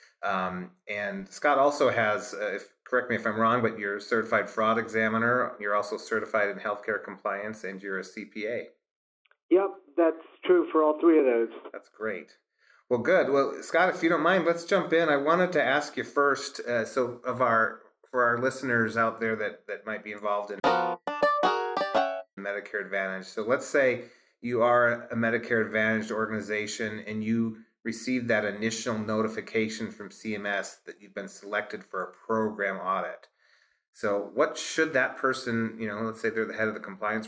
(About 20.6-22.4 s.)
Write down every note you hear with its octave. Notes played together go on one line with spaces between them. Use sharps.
F3 B3 F4 F#4 A#4
D4
D5
F#4 G#4 A#4
G4 D5
C#4 E5 F#5 G5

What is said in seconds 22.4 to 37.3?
Medicare Advantage. So, let's say you are a Medicare Advantage organization and you received that initial notification from CMS that you've been selected for a program audit. So, what should that person, you know, let's say they're the head of the compliance